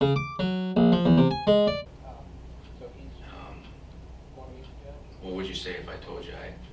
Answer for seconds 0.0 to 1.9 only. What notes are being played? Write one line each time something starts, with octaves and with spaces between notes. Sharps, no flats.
C#3
D6
F#3
A#1
F3
E2
C3
G#5
G#3
D5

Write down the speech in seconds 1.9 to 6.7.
Um, what would you say if I told you I,